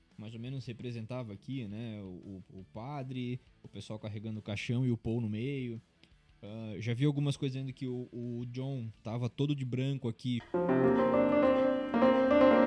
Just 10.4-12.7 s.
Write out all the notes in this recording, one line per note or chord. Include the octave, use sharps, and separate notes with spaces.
F3
C3
A#3
C4
D4
D4
C4
A#3
C4
D4
C4
A#3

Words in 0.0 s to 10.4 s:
mais ou menos representava aqui né, o, o padre, o pessoal carregando o caixão e o Paul no meio. Uh, já vi algumas coisas dizendo que o, o John estava todo de branco aqui